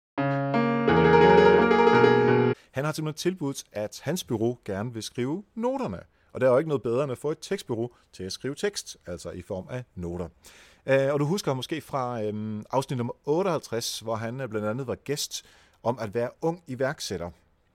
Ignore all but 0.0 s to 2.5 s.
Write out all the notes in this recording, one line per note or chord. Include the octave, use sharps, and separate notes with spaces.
C#3
A#3
E2 G#4
A#4
G#4
A#4
F#3 G#4
A#4
G#4
A#4
G#4
A#3 A#4
G#4
A#4
G#4
B2 A#4
G#4
B2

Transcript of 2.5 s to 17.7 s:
han har simpelthen tilbudt, at hans bureau gerne vil skrive noterne. Og der er jo ikke noget bedre end at få et tekstbureau til at skrive tekst, altså i form af noter. Øh, og du husker måske fra øhm, afsnit nummer 58, hvor han øh, blandt andet var gæst om at være ung iværksætter.